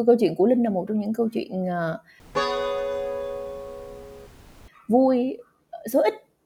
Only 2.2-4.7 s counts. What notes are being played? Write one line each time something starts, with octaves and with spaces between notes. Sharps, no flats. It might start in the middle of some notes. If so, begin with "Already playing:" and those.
B3 G#4 C#5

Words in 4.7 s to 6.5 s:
vui số ít